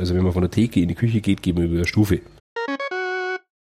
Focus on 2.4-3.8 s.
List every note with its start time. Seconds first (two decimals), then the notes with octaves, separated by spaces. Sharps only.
2.56 A#4
2.68 C#4
2.80 C#5
2.91 F#4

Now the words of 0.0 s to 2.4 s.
Also wenn man von der Theke in die Küche geht, geht man über eine Stufe.